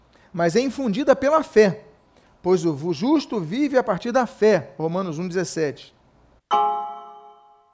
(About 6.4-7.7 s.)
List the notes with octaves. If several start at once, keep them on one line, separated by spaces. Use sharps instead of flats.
G#4 F5 G#5 C6 C#6 E6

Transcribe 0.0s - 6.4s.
mas é infundida pela fé, pois o justo vive a partir da fé, Romanos 1,17.